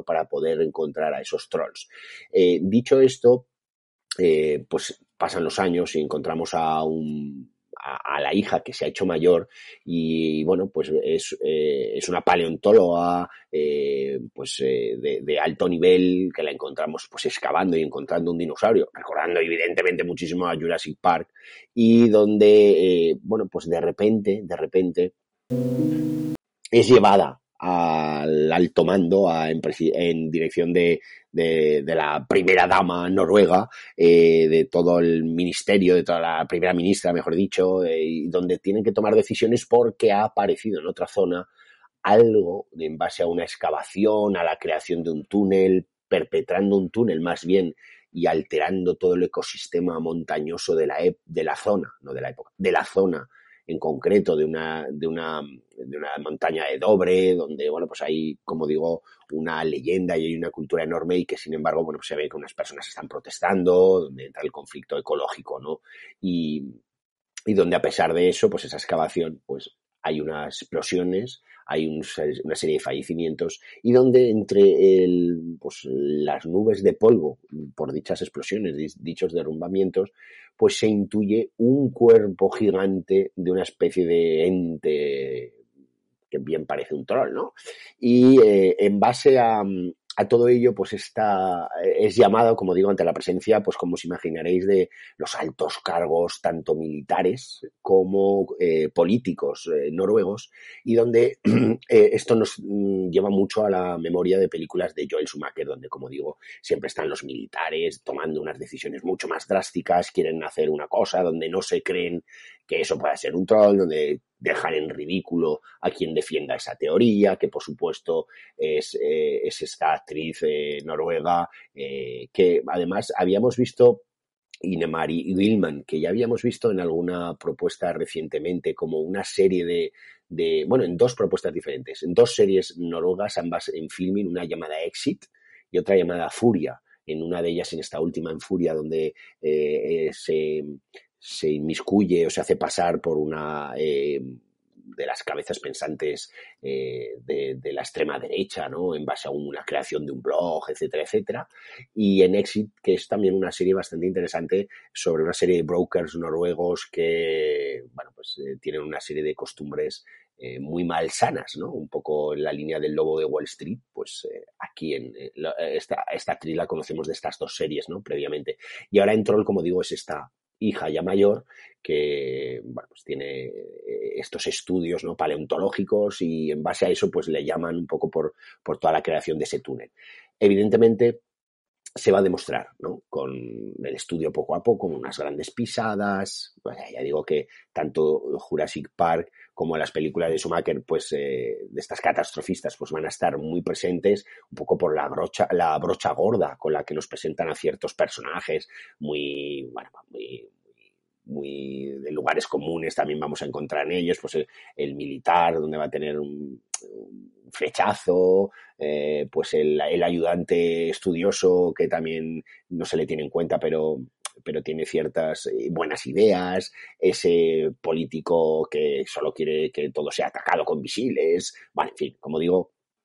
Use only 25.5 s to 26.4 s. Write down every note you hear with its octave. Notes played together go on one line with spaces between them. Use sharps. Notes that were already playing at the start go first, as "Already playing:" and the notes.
Already playing: C3 B3
D#3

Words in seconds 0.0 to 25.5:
Para poder encontrar a esos trolls. Eh, dicho esto, eh, pues pasan los años y encontramos a un a, la hija que se ha hecho mayor y bueno pues es, eh, es una paleontóloga eh, pues eh, de, de, alto nivel que la encontramos pues excavando y encontrando un dinosaurio recordando evidentemente muchísimo a Jurassic Park y donde bueno pues de repente de repente